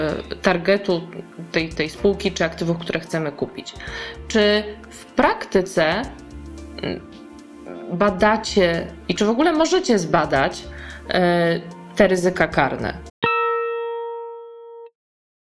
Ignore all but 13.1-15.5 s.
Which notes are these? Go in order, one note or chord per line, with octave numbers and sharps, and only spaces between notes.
A#4 E6